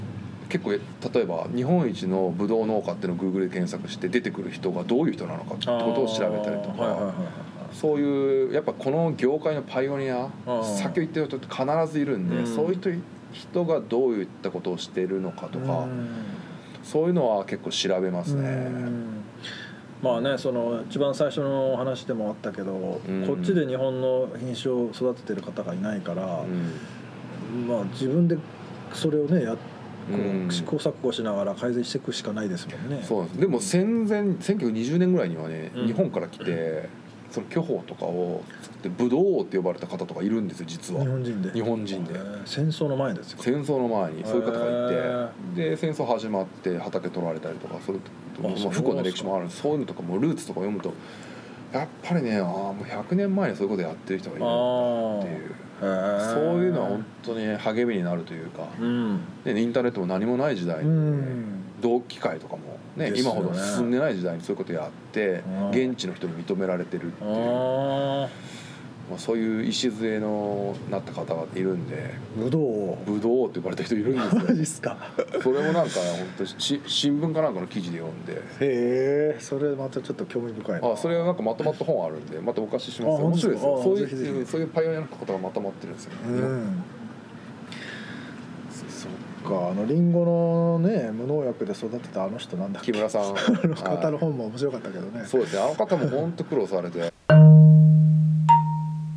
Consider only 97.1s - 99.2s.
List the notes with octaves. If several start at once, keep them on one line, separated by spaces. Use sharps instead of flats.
D#3
A#5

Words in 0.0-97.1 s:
結構例えば日本一のブドウ農家っていうのを Google で検索して出てくる人がどういう人なのかってことを調べたりとか、はいはい そういうやっぱこの業界のパイオニア先を言ってる人って必ずいるんで、うん。そういう人人がどういったことをしているのかとか、うん。そういうのは結構調べますね。うん。まあねその一番最初の話でもあったけど、うん。こっちで日本の品種を育ててる方がいないから、うん。まあ自分でそれをねやこう試行錯誤しながら改善していくしかないですもんね。そうです。でも戦前1920年ぐらいにはね、うん。日本から来てその巨峰とかを作ってブドウ王って呼ばれた方とかいるんですよ実は。日本人で。日本人で。えー戦争の前ですよ。戦争の前にそういう方がいへてで戦争始まって畑取られたりとかそれとまああそう不幸な歴史もあるそういうのとかもルーツとか読むと やっぱりねああもう100年前にそういうことやってる人がいるんだ っていう。そういうのは本当に励みになるというか、うん。ね、インターネットも何もない時代に、うん。同機会とかも、ねね。今ほど進んでない時代にそういうことやってうん。現地の人に認められてるっていう、あまあ、そういう礎のなった方がいるんであ、ぶどうを。ブドウって呼ばれた人いるんですよマジっすか。それもなんか本当し新聞かなんかの記事で読んでへえ、それまたちょっと興味深いな。あそれはなんかまとまった本あるんでまたお貸ししますあ面白いですよそういうそういうパイオニアの方がまとまってるんですよ、うん。か、あのリンゴのね、無農薬で育てたあの人なんだっけ？木村さん あの方の本も面白かったけどね。そうですねあの方も本当苦労されて、はい。